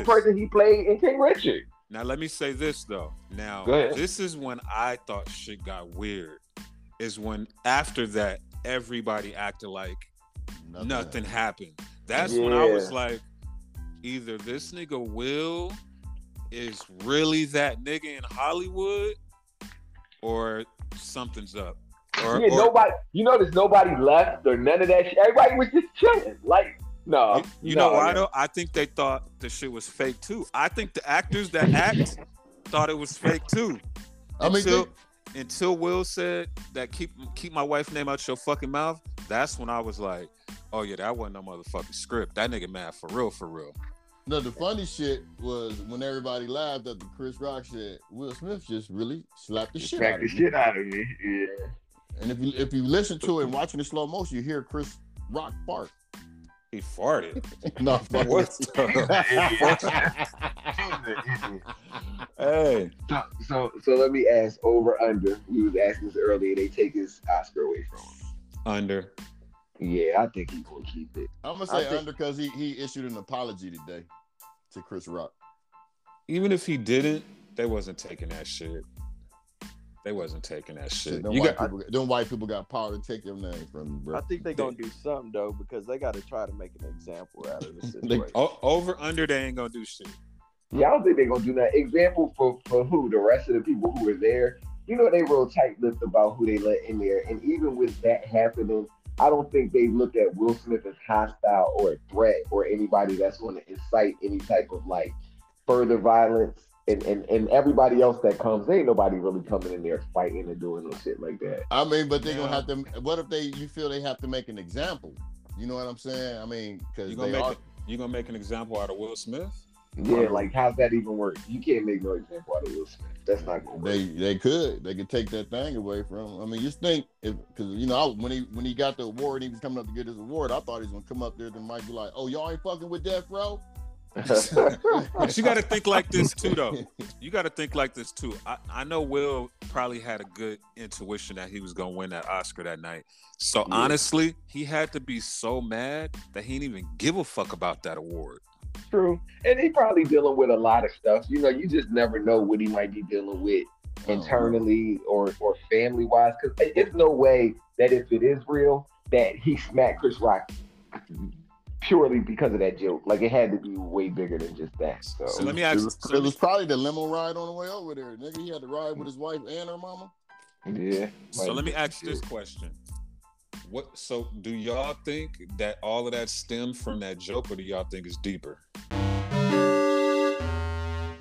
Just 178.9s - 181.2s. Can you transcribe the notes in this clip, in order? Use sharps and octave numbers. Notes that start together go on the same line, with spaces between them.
C2 G2
C#3 G3
D4 G4 C#5
E2